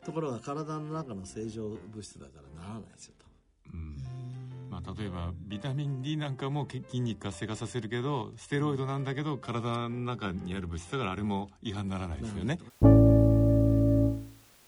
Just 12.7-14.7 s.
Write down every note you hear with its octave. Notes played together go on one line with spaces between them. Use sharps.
A1 A2 C#4 D5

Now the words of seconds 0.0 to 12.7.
ところが体の中の正常物質だからならないですよと。うん。まあ、例えばビタミン D なんかも筋肉活性化させるけどステロイドなんだけど体の中にある物質だからあれも違反にならないですよね。